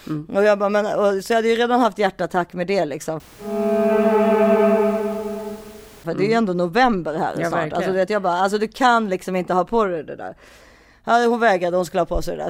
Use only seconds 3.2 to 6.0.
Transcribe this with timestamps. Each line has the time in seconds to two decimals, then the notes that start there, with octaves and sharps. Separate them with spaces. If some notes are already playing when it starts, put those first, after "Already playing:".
3.42 G#3 A3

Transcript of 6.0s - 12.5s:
för det är ju ändå november här Ja, snart. verkligen. Alltså, vet, jag bara, alltså du kan liksom inte ha på dig det där. Ja, hon vägrade, hon skulle ha på sig det där.